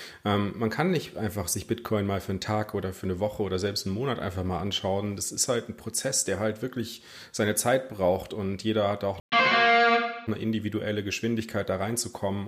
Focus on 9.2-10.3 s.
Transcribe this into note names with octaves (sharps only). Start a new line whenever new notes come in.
A#3
C5
F#4
A#3